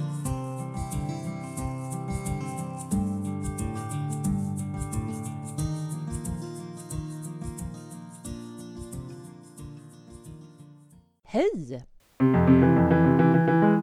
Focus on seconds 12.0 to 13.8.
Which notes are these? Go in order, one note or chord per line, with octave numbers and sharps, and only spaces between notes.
C3
F2
C3
E3
F2
E3
C3
E3
E3
E3
G#3